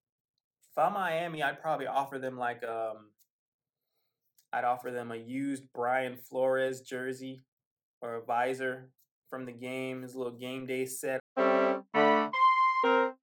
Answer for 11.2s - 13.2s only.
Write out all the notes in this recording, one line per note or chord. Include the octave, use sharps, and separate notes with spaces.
G3 C4 C#4 A4 C#5 E5
D3 A3 B5
C6
C4 A#4